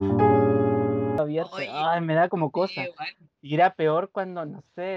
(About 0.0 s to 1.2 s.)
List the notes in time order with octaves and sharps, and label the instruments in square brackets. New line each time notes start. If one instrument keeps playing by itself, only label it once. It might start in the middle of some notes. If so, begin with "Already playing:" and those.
Already playing: [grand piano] G2 G3
A#2
G#4 G#5
C#4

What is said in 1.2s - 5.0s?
abierto. Oye, Ay, me da como cosa. Y era peor cuando, no sé,